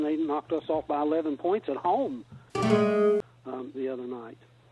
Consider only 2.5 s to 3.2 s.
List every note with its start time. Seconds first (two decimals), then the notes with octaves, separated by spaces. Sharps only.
2.55 G4
2.62 A3
2.70 G#3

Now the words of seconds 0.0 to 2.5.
They knocked us off by 11 points at home